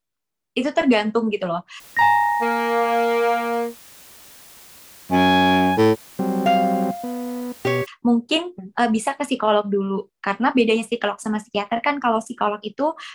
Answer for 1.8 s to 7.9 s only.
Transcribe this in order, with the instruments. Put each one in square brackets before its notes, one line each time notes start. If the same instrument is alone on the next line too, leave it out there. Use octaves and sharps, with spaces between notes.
[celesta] G#5 A#5 A#6
[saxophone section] A#3
[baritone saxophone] F#2 [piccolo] G#5
[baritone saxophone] A2
[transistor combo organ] F#3 G3 C4
[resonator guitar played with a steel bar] F5
[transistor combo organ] B3
[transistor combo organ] B2 [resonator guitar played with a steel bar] G4 C#5